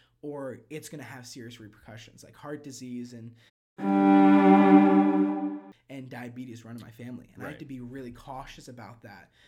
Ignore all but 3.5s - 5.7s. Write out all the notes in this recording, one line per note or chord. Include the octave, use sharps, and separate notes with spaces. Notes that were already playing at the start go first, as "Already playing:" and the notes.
G3 D4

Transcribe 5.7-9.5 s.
and diabetes run in my family and i have to be really cautious about that